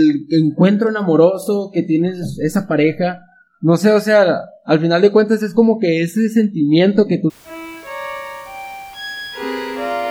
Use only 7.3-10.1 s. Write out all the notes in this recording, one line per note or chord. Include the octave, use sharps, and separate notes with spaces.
E4
C#5 D5 A#5
G5
G#6
C4 G4 G#4 A#4 B4
F4 A#4 D5